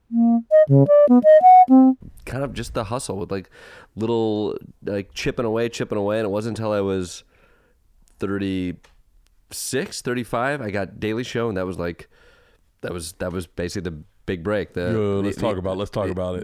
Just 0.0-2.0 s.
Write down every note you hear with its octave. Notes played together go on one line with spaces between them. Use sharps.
A#3
D#5
C#3
D5
B3
D#5
F#5
C4